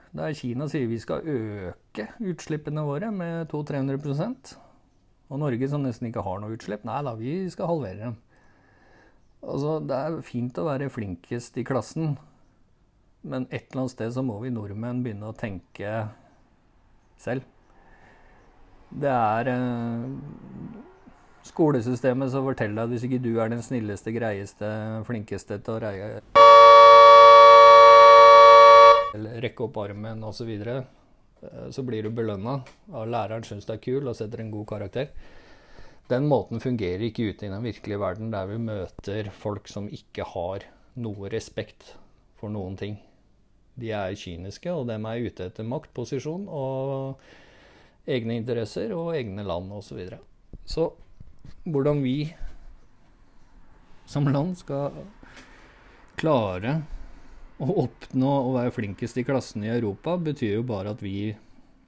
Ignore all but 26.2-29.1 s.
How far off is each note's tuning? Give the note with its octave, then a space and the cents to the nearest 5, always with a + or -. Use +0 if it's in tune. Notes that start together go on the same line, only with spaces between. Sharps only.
A#4 -10 C#5 +45